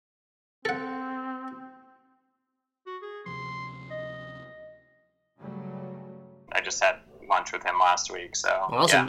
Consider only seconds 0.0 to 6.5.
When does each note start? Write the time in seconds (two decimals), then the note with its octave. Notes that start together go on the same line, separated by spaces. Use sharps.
0.65 C4 A4 F#5
2.87 F#4
3.02 G#4
3.26 D2 C3 F3 C6
3.91 D#5
5.38 G2 C#3 F#3 G3 A3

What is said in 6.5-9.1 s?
I just had lunch with him last week. So awesome.